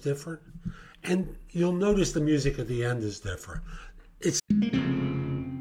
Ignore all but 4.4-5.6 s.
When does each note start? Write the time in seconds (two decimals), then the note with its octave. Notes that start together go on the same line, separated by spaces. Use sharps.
4.50 G#3
4.62 A#3
4.73 F1 F2 C#3 C4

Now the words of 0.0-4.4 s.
different? And you'll notice the music at the end is different. It's